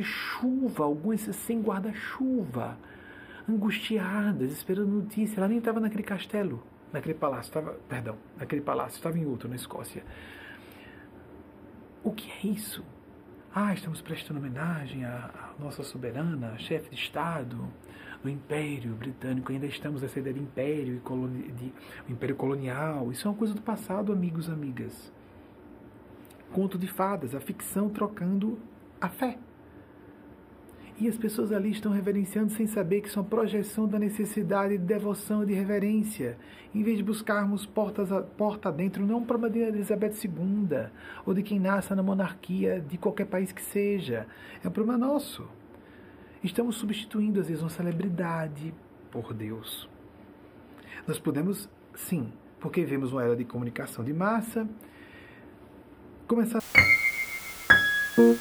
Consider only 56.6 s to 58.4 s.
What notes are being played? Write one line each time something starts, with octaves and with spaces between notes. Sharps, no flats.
C7 C#7
G#6
A#3 F4 A#4